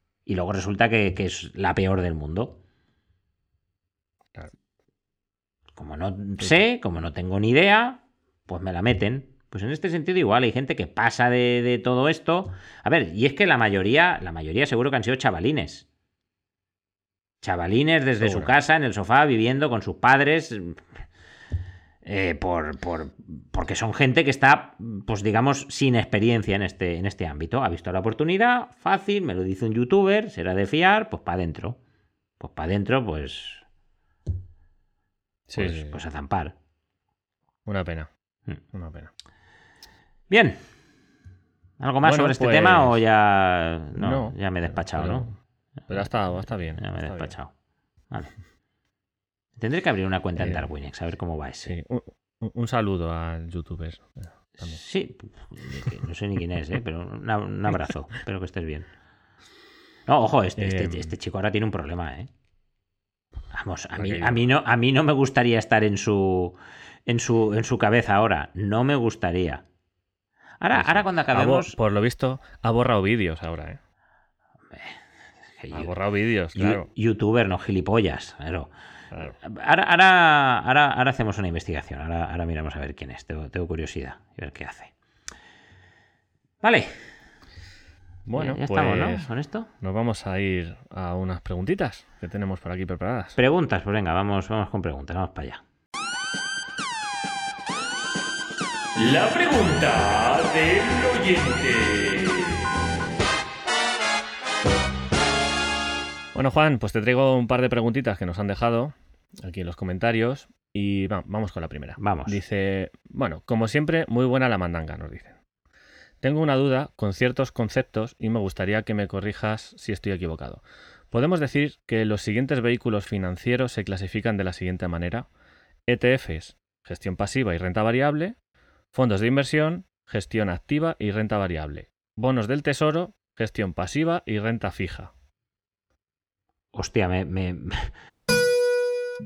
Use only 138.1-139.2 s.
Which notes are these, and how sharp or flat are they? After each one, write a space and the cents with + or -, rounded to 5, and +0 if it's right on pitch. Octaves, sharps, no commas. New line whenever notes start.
B4 -20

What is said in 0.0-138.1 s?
Y luego resulta que, es la peor del mundo. Como no sé, como no tengo ni idea, pues me la meten. Pues en este sentido igual hay gente que pasa de, todo esto. A ver, y es que la mayoría, la mayoría seguro que han sido chavalines. Chavalines desde su casa, en el sofá, viviendo con sus padres. Eh, por, por, porque son gente que está, pues digamos, sin experiencia en este, en este ámbito. Ha visto la oportunidad, fácil, me lo dice un youtuber, será de fiar, pues para adentro. Pues para adentro, pues. Pues, pues a zampar. Una pena. Hmm. Una pena. Bien. ¿Algo más sobre este tema o pues, ya, no, ya me he despachado, ¿no? Pero está, está bien. Ya me he despachado. Vale. Tendré que abrir una cuenta en eh, Darwinex, a ver cómo va ese. Sí. Un, saludo al youtuber. Eh, sí, no sé ni quién es, ¿eh? pero un abrazo. Espero que estés bien. No, ojo, este, este, eh, este, chico ahora tiene un problema, ¿eh? Vamos, a mí, a mí, no, a mí no me gustaría estar en su, en su, en su cabeza ahora. No me gustaría. Ahora, ahora cuando acabemos. por lo visto, ha borrado vídeos ahora, ¿eh? ha borrado vídeos, claro. Youtuber, no gilipollas, claro. Ahora, ahora, ahora, hacemos una investigación. Ahora, ahora miramos a ver quién es. Tengo, curiosidad y ver qué hace. Vale. Bueno, ya, estamos, ¿no? pues Con esto. Nos vamos a ir a unas preguntitas que tenemos por aquí preparadas. Preguntas, pues venga, vamos, vamos con preguntas, vamos para allá. La pregunta del oyente. Bueno, Juan, pues te traigo un par de preguntitas que nos han dejado aquí en los comentarios y va- vamos con la primera. Vamos. Dice, bueno, como siempre, muy buena la mandanga, nos dice. Tengo una duda con ciertos conceptos y me gustaría que me corrijas si estoy equivocado. Podemos decir que los siguientes vehículos financieros se clasifican de la siguiente manera. ETFs, gestión pasiva y renta variable. Fondos de inversión, gestión activa y renta variable. Bonos del tesoro, gestión pasiva y renta fija. Hostia, me, me-